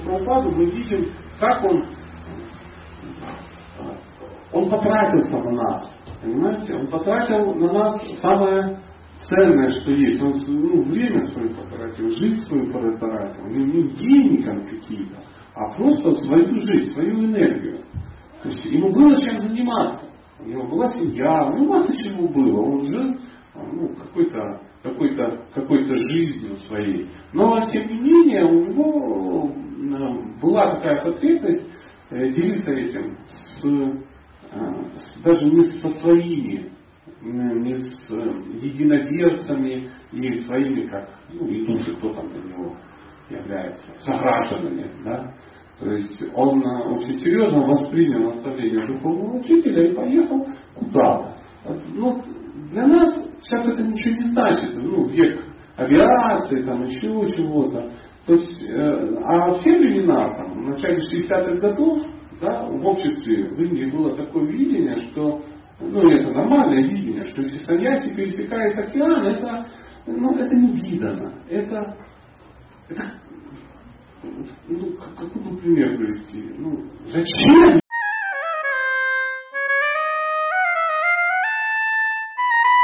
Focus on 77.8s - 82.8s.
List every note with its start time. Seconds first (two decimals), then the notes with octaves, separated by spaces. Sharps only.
77.92 A#5
78.02 G#5
78.12 A5
78.22 G5
78.33 C#5
78.43 E5
78.53 D#5
78.63 C#5
78.73 C5
79.54 C#5
79.68 C#5
79.82 D5
79.95 D#5
80.52 F#5
80.64 F5
80.75 E5
80.89 D#5
81.03 F5
81.17 F5
81.30 F#5
81.44 A5
82.38 B5
82.51 A#5
82.65 B5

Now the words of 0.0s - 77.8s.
Прабхупаду, мы видим, как он, он потратился на нас. Понимаете? Он потратил на нас самое ценное, что есть. Он ну, время свое потратил, жизнь свою потратил. Не, не деньгам какие-то, а просто свою жизнь, свою энергию. То есть ему было чем заниматься. У него была семья, у него масса чего было. Он жил ну, какой-то какой-то какой-то жизнью своей. Но тем не менее у него э, была такая потребность э, делиться этим с, э, с, даже не со своими не с единоверцами и своими, как ну, и души, кто там для него является, согражданами. Да? То есть он э, очень серьезно воспринял наставление духовного учителя и поехал куда-то. Ну, для нас сейчас это ничего не значит. Ну, век авиации, там еще чего-то. То есть, э, а в времена, там, в начале 60-х годов, да, в обществе в Индии было такое видение, что ну, это нормальное видение, что если саньяси пересекает океан, это, ну, это не видано. Это, это ну, какой бы пример привести? Ну, зачем